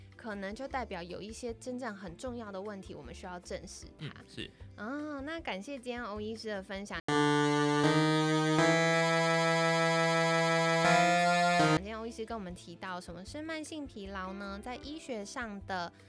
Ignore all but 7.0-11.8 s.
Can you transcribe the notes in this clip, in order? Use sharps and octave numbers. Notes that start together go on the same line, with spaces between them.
D3 D4
D#3 D#4
E3 E4
F3 F4
D#3 D#4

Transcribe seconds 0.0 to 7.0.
可能就代表有一些真正很重要的问题，我们需要正视它。是啊，那感谢今天欧医师的分享。